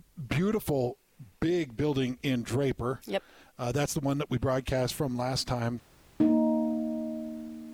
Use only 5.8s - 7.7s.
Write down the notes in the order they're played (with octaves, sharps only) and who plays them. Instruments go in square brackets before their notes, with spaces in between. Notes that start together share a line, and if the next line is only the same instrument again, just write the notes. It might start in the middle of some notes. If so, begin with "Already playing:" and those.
[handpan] A#3 D#4